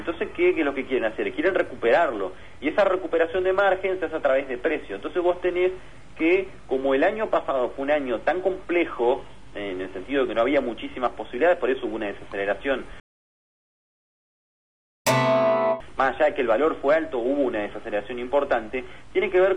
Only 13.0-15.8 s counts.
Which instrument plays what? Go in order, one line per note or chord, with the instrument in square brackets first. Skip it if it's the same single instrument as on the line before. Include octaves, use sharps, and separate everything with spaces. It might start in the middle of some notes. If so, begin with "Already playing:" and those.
[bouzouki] C3 A3 B3 E4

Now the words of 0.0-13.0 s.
Entonces, ¿qué, es lo que quieren hacer? Quieren recuperarlo. Y esa recuperación de margen se hace a través de precio. Entonces vos tenés que, como el año pasado fue un año tan complejo, en el sentido de que no había muchísimas posibilidades, por eso hubo una desaceleración,